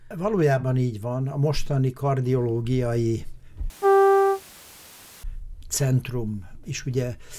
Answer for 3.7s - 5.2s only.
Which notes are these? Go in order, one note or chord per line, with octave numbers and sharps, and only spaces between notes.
G4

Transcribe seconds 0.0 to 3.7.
Valójában így van. A mostani kardiológiai